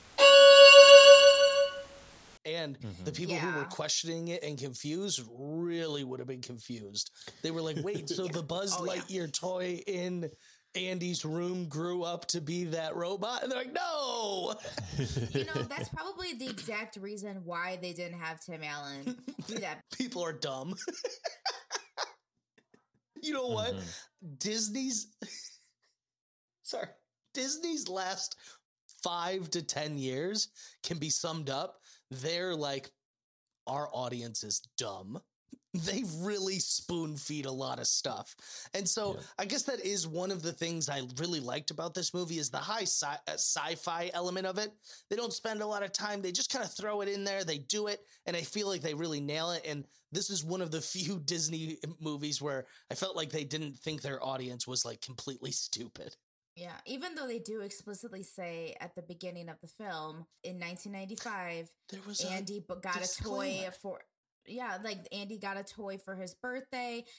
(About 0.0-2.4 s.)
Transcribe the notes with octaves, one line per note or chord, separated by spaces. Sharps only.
C#5 F#6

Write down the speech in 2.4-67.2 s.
And the people who were questioning it and confused really would have been confused. They were like, wait, so the Buzz Oh, yeah. Lightyear toy in Andy's room grew up to be that robot? And they're like, no. You know, that's probably the exact reason why they didn't have Tim Allen do that. People are dumb. you know what? Mm-hmm. Disney's sorry, Disney's last five to ten years can be summed up. They're like, our audience is dumb. They really spoon feed a lot of stuff. And so Yeah. I guess that is one of the things I really liked about this movie is the high sci- uh, sci-fi element of it. They don't spend a lot of time. They just kind of throw it in there. They do it and I feel like they really nail it and this is one of the few Disney movies where I felt like they didn't think their audience was like completely stupid. Yeah, even though they do explicitly say at the beginning of the film in 1995, There was Andy bu- got a toy for yeah, like Andy got a toy for his birthday.